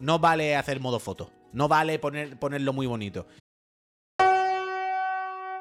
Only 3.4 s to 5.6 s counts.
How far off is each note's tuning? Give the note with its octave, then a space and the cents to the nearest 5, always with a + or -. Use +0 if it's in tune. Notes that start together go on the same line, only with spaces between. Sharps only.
F#4 +30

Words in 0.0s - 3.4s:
No vale hacer modo foto. No vale poner, ponerlo muy bonito.